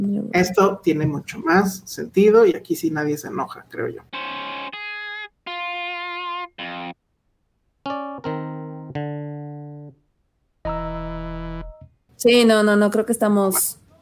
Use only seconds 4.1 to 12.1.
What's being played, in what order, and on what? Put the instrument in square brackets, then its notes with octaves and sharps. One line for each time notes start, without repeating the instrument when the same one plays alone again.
[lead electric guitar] C#4 C5
G#4
F4
F2
[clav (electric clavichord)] C#4 D5
D#3 C4 A#4
D3
[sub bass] E1 [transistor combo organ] E3 [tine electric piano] D#5 A#5 E6